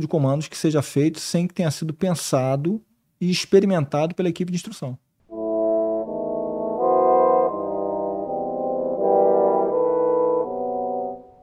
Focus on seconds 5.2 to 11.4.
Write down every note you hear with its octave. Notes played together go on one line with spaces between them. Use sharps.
A2 F#3 A3 E4
E2 D#3 A3
F#2 E3 B3 F#4 C5
G2 E3 G3 D#4
E2 B2 G3 C4
F#2 E3 G3 B3
D#3 A3 E4 B4
C3 F#3 B3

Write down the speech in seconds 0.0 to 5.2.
de comandos que seja feito sem que tenha sido pensado e experimentado pela equipe de instrução.